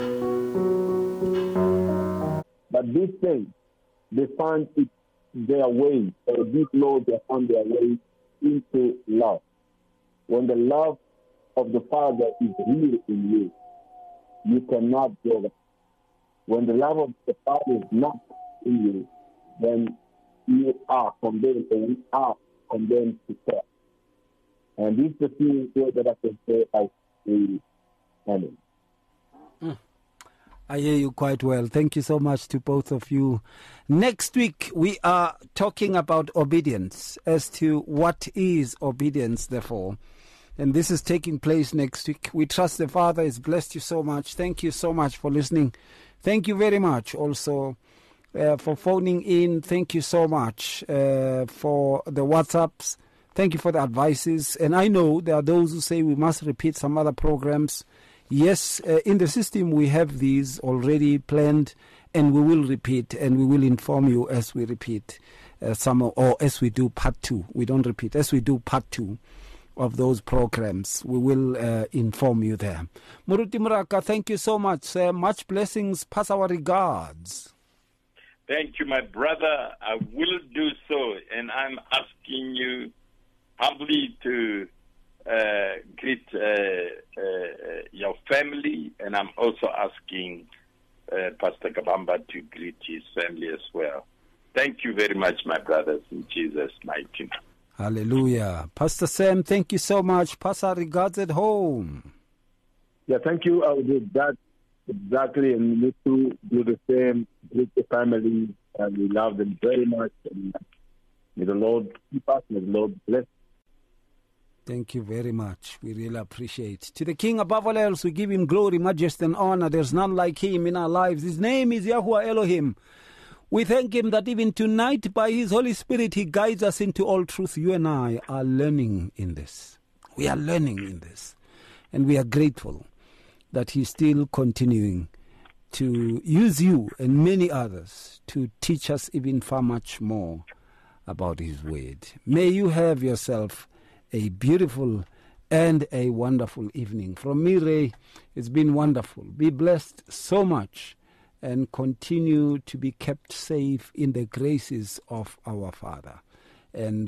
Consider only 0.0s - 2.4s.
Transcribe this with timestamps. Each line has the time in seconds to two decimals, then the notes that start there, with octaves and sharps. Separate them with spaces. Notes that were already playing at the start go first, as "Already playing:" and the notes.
Already playing: B2 B3
0.22 F#4
0.55 F#3
0.88 F#4
1.21 F#3
1.56 F#2
1.88 D#4
2.21 D#3